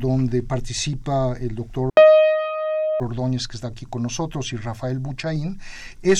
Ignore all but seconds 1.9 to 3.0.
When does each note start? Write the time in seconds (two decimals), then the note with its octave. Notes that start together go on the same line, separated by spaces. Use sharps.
1.97 D#5